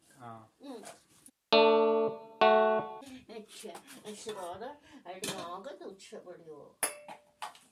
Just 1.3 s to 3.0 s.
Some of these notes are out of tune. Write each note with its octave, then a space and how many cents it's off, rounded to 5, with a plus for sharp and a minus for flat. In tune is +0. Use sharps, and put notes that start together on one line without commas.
A3 +25 D4 +0
A3 -15 F#4 +5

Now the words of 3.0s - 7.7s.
吃吃饱了，两个都吃不了。